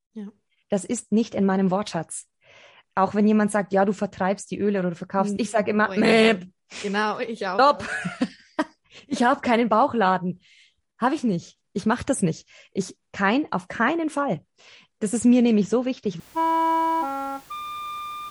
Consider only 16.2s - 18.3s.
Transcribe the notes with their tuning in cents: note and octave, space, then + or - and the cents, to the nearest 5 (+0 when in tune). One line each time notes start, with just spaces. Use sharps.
E4 -15
C#4 -20
D6 +35